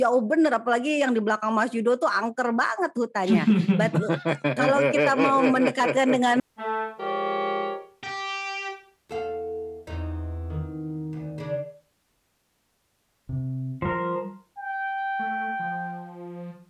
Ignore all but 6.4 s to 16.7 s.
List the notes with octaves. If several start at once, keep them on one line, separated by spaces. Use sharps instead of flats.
A3
F3 G#3 G4 A#4 C#5
G4
E2 A4 F5
E2 C4 D#4
D#3
D2
C#3 D4
C3
F3 G3 A#4
G5
A3
F3